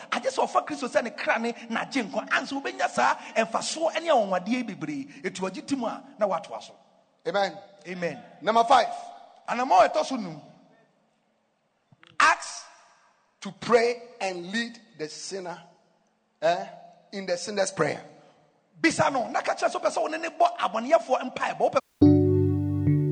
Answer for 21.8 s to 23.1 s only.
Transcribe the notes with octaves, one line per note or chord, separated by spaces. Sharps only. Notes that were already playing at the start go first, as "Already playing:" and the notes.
G2 D3 D4 F#4
D3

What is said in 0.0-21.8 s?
Agye sɛ ɔfa kristo sɛ ne kra ne n'agye nkwa. Ansa wobɛnya saa ɛmfasoɔ ne anwanwadeɛ bebree. Ɛtu agye ti mu a na woatoa so Amen. amen. Number five, anama a ɛtɔ so num. Ask to pray and lead the sinner eh, in the sinner's prayer. Bisa no na ka kyerɛ sɛ wopɛ sɛ wo ne ne bɔ abɔneyɛfoɔ mpaeɛbɔ wopɛ